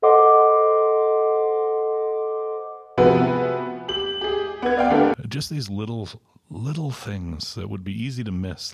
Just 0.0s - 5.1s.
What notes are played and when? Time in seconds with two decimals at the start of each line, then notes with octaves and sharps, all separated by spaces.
0.02 A4 C5 D#5 F#5 C6 D6
2.98 C3 F3 B3 F#4 G#4 B4
3.88 G4 F#7
4.21 G4 G#4
4.62 B3 G#6
4.77 D5 F5 G5
4.90 D3 A3 B3 D4 G4 A#4